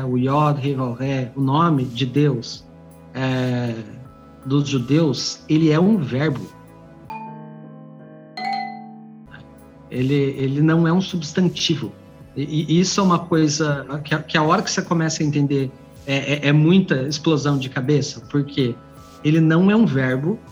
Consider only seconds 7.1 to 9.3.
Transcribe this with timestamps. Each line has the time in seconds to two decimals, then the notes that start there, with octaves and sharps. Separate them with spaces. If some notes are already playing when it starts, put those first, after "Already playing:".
Already playing: D#3 A3 C4 A5
7.26 D#3
7.63 C4
7.99 D#3
8.37 A3 F#5
8.45 G5
8.53 F#5